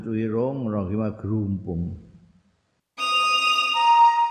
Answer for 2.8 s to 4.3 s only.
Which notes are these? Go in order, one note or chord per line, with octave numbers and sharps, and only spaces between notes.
D#6 F7
A#5